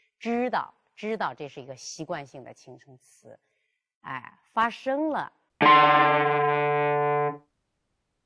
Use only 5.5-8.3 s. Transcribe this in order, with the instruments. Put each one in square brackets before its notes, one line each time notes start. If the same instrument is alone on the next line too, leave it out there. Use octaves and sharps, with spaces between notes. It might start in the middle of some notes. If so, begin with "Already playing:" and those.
[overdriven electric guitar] D3 C6